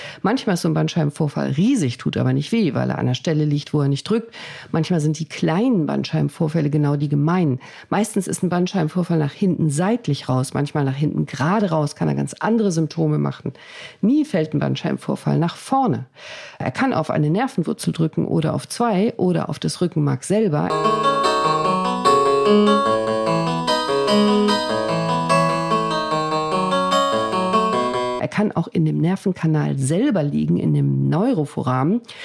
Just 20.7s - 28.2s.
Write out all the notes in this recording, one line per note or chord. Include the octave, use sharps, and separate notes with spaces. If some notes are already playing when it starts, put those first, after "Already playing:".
Already playing: D#3 E4 G#4
A3
C#4
D#4 F#4 A4
D#3
F#3
B3
C#3 F#4 A4
C#3
G#3
C#4
A2
A2
E3
B3
D#4 B4 D#5
C#3
G#3 B4 D#5
B3
D#4 B4 D#5
A2
E3
B3
E3 C#5 E5
E3
A3
D#4
D#3
D#3
F#3
C#4
C#4 D#5 F#5
A2
F#3
A3
B2
B2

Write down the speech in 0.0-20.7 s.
Manchmal ist so ein Bandscheibenvorfall riesig, tut aber nicht weh, weil er an der Stelle liegt, wo er nicht drückt. Manchmal sind die kleinen Bandscheibenvorfälle genau die gemeinen. Meistens ist ein Bandscheibenvorfall nach hinten seitlich raus, manchmal nach hinten gerade raus, kann er ganz andere Symptome machen. Nie fällt ein Bandscheibenvorfall nach vorne. Er kann auf eine Nervenwurzel drücken oder auf zwei oder auf das Rückenmark selber.